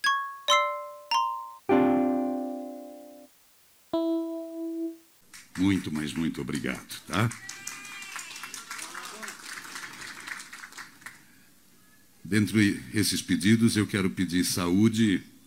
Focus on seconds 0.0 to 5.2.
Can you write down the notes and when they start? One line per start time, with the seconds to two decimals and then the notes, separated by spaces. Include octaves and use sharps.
0.04 C#6 G#6
0.48 D5 C6 E6 C7
1.11 A#5 C6
1.69 C4 D4 F4 G4
3.93 E4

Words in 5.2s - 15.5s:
Muito, mas muito obrigado, tá? Dentre esses pedidos, eu quero pedir saúde